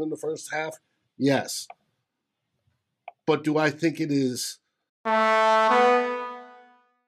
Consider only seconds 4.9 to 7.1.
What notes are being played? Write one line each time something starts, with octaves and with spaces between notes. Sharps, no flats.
A3
B3